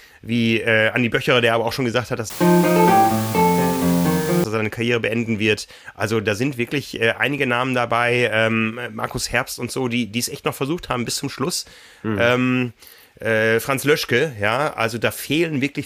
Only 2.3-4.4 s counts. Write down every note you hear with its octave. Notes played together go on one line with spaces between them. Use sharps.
F3 D#4
F3 D#4
A4
A2 G4
A2
F2 A4
C3
F2
D#3
F3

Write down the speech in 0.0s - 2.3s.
wie äh, Andi Böcherer, der aber auch schon gesagt hat, dass